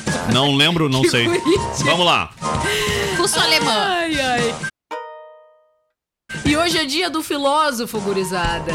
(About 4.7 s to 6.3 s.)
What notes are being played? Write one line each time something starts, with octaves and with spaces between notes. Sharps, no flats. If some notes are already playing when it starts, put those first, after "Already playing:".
A#4 B4 D#5